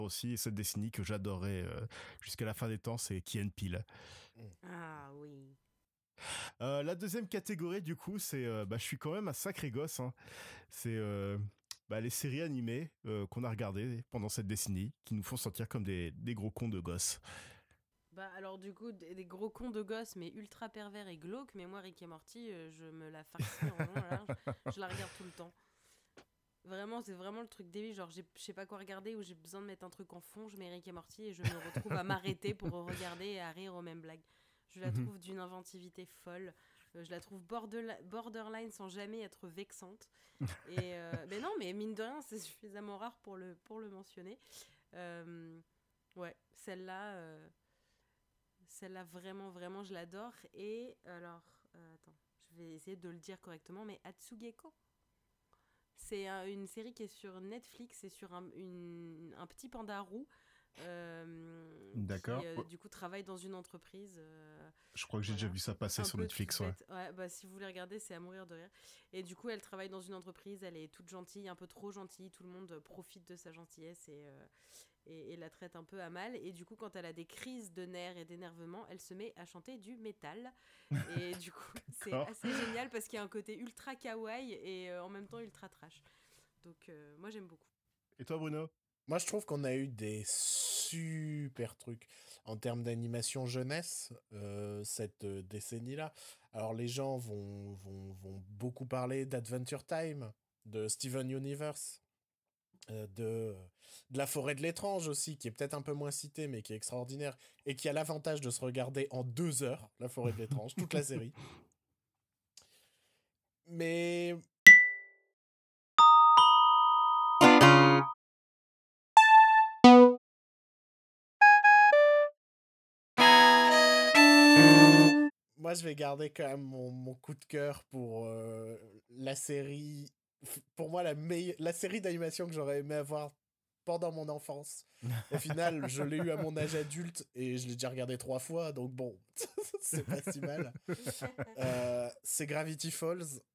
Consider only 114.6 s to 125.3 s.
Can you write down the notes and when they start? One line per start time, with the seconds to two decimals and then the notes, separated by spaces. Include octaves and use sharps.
114.67 B6
115.98 A#5 D#6
116.37 B5 G7
117.41 B3 D4 F4
117.61 C#3 C#4 F4
119.17 A5
119.84 B3
121.42 G#5
121.64 G#5
121.92 D5
123.18 B3 E4 G#4 G#5 A#5
123.69 D#5
124.15 D4 E5 A5
124.56 D#3 F3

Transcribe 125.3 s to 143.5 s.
moi, je vais garder quand même mon, mon coup de cœur pour euh, la série. Pour moi, la, la série d'animation que j'aurais aimé avoir pendant mon enfance. Au final, je l'ai eu à mon âge adulte et je l'ai déjà regardé trois fois, donc bon, c'est pas si mal. Euh, c'est Gravity Falls,